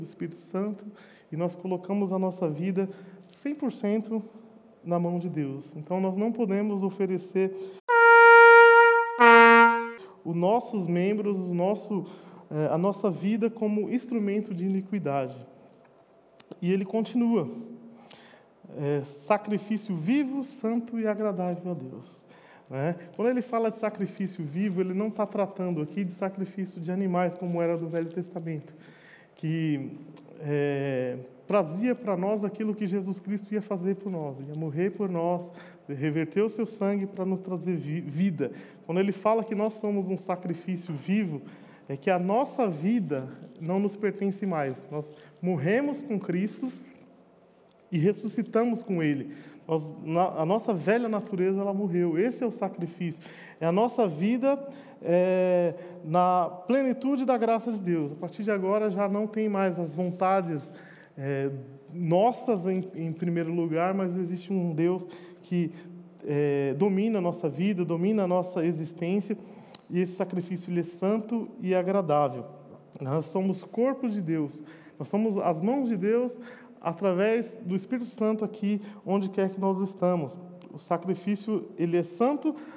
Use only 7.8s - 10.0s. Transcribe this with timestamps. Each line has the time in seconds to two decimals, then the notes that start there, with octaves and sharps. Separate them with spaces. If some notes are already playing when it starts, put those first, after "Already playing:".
7.91 A#4
9.21 A#3